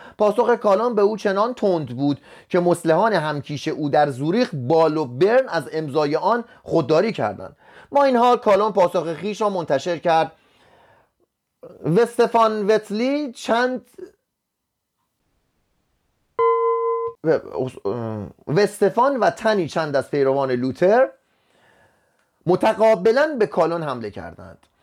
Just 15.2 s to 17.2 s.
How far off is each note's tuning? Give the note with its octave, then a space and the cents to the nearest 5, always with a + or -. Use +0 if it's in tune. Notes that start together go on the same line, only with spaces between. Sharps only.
A#4 -15 C6 -45